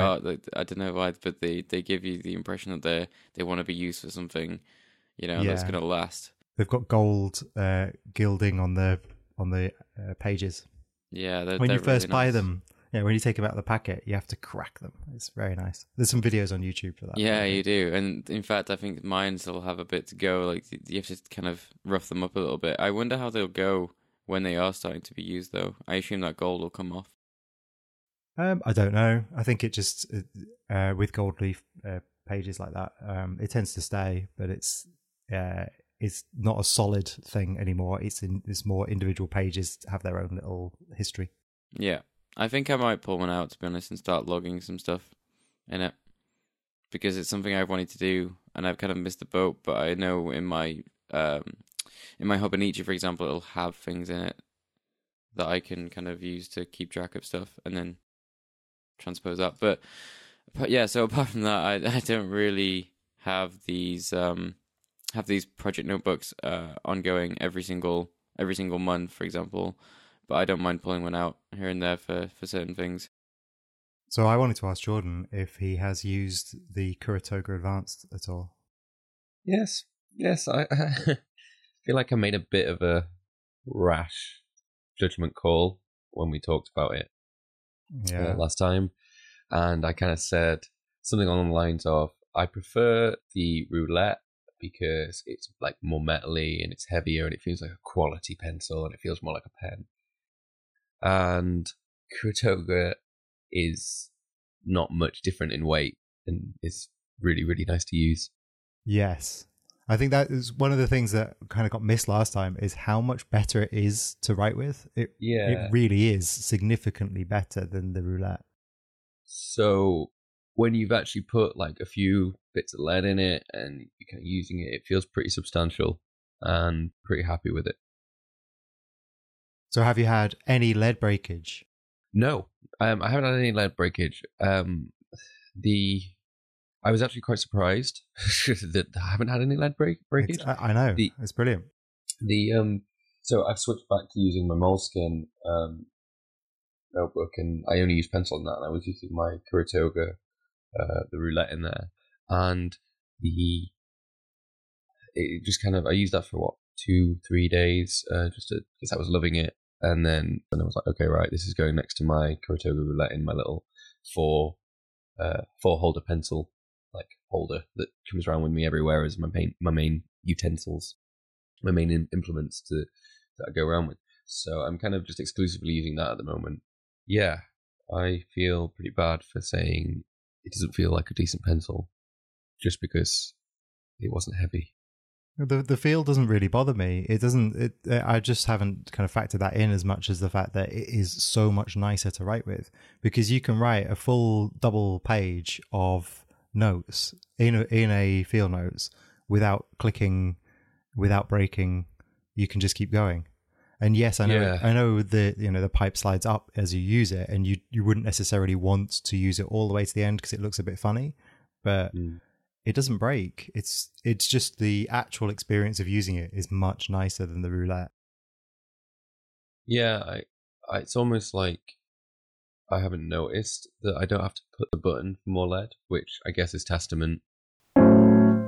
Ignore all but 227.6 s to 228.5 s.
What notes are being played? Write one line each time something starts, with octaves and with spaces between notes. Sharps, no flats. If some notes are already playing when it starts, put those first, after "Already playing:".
A2 F#3 A3 C#4 C5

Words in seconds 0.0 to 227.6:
are. like, I don't know why, but they they give you the impression that they they want to be used for something, you know, that's going to last. they've got gold uh, gilding on the on the uh, pages Yeah, they're, when they're you first really buy nice. them yeah when you take them out of the packet you have to crack them it's very nice there's some videos on youtube for that Yeah, you do. And in fact, I think mine still have a bit to go. Like you have to kind of rough them up a little bit. I wonder how they'll go when they are starting to be used, though. I assume that gold will come off. um, i don't know i think it just uh, with gold leaf uh, pages like that um, it tends to stay but it's uh, it's not a solid thing anymore it's in it's more individual pages have their own little history Yeah. I think I might pull one out to be honest and start logging some stuff in it because it's something I've wanted to do and I've kind of missed the boat. But I know in my um, in my Hobonichi, for example, it'll have things in it that I can kind of use to keep track of stuff and then transpose that. But but yeah, so apart from that, I I don't really have these um have these project notebooks uh ongoing every single every single month, for example. But I don't mind pulling one out here and there for for certain things. So I wanted to ask Jordan if he has used the Kuru Toga Advanced at all. Yes, yes. I, I feel like I made a bit of a rash judgment call when we talked about it Yeah. uh, last time, and I kind of said something along the lines of, "I prefer the roulette because it's like more metally and it's heavier and it feels like a quality pencil and it feels more like a pen." And Kuru Toga is not much different in weight and is really really nice to use. Yes. I think that is one of the things that kind of got missed last time is how much better it is to write with. It Yeah. it really is significantly better than the roulette. So when you've actually put like a few bits of lead in it and you're kind of using it, it feels pretty substantial and pretty happy with it. So have you had any lead breakage? No, um, I haven't had any lead breakage. Um, the I was actually quite surprised that I haven't had any lead break breakage. I, I know. The- it's brilliant. the um, so I've switched back to using my Moleskine um, notebook, and I only use pencil in that. And I was using my Kuru Toga, uh, the roulette in there, and the it just kind of I used that for what two three days, uh, just because I was loving it, and then and I was like, okay, right, this is going next to my Kuru Toga roulette in my little four uh, four holder pencil like holder that comes around with me everywhere as my main my main utensils my main im- implements to that I go around with. So I'm kind of just exclusively using that at the moment. Yeah, I feel pretty bad for saying it doesn't feel like a decent pencil just because it wasn't heavy. The the feel doesn't really bother me. It doesn't. It, I just haven't kind of factored that in as much as the fact that it is so much nicer to write with because you can write a full double page of notes in a, in a field notes without clicking, without breaking. You can just keep going. And yes, I know. Yeah. I know the you know the pipe slides up as you use it, and you you wouldn't necessarily want to use it all the way to the end because it looks a bit funny, but hmm. it doesn't break. It's it's just the actual experience of using it is much nicer than the roulette. Yeah, I, I it's almost like I haven't noticed that I don't have to put the button for more lead, which I guess is testament